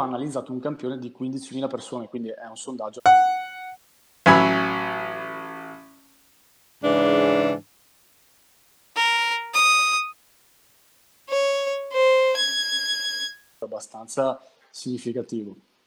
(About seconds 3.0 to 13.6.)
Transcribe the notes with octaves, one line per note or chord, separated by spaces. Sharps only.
F#5
A1 F#3 G#5 B5 E6
G#2 C#3 E3 D4
A#4
D#6
C#5
C5
G#6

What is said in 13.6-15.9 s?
abbastanza significativo.